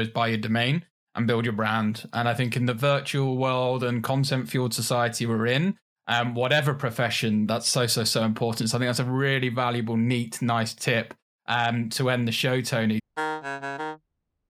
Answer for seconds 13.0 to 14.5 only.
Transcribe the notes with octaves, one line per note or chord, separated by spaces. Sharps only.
D#3
C#3
C#3
D#3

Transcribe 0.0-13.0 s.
is buy your domain and build your brand. And I think in the virtual world and content fueled society we're in, um, whatever profession, that's so, so, so important. So I think that's a really valuable, neat, nice tip um, to end the show, Tony.